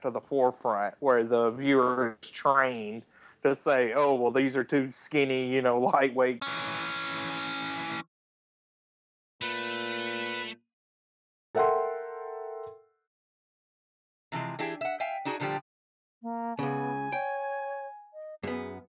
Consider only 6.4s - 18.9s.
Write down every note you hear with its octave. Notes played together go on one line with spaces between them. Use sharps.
E3 C#4
A#2 A3 B4
A4 A#4 E5 F#5 G5 C6
C3 E3 F3 G#3
E3 D4 E4 G4 G#4
E5 F#5
E5 F5 G5 G#5
D4 D#4 F#4 G#4
A#2 D3 F3 G3 G4
A#3
C#2 C#3 B3 G#5
C#5 G5
D#5
F#2 B3 G#4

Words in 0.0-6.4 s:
to the forefront where the viewer is trained to say, oh, well, these are two skinny, you know, lightweight